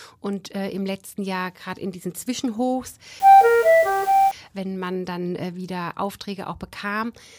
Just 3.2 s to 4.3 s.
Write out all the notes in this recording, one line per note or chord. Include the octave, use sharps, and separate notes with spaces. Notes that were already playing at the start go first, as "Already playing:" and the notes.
G5
A#4
E5
G4
G5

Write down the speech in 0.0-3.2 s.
Und äh, im letzten Jahr, gerade in diesen Zwischenhochs,